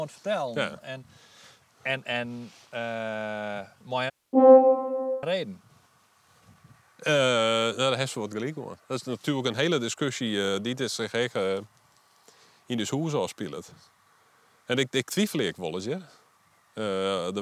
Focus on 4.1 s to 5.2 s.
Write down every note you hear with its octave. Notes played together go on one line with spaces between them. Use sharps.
C4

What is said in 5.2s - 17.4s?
reden. Eh, nou, daar heeft ze wat gelijk hoor. Dat is natuurlijk een hele discussie eh, die dit zich in de hoes afspeelt. En ik, ik twijfel ik wel eens, ja. Eh, de